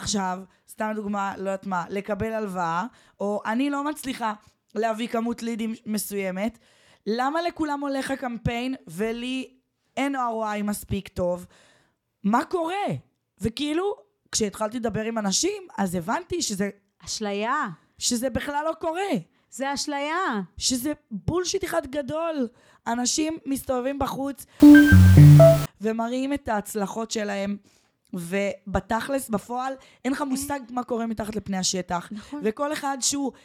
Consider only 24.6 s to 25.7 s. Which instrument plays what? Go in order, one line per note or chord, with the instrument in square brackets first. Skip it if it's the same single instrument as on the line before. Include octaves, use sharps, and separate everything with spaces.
[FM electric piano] D4
G6
F#2
D3
E5